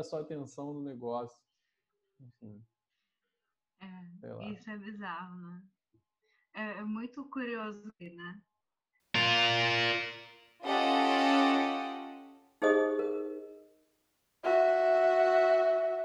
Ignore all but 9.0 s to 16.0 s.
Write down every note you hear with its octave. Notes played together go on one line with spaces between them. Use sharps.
F4 A#4
C#4 F4 G4 A4 D#5 F#5
D#4 G4 G#4 C5 D#5 D#6
A#4
F#4 E5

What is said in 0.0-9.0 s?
a sua atenção no negócio. Enfim, É, sei lá. isso é bizarro, né? É, é muito curioso, né?